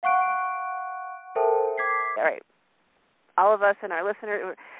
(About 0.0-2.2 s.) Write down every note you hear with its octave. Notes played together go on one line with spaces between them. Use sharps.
F5 F#5 C#6 F#6 D7
A4 A#4 C5 E5 G5 A5
D6 G#6 B6 C7